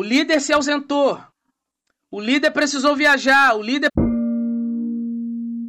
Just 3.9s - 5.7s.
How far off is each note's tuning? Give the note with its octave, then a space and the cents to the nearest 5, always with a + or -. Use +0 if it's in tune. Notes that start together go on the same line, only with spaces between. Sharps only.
A#3 +0 D4 +20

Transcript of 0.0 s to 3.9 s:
líder se ausentou. O líder precisou viajar, o líder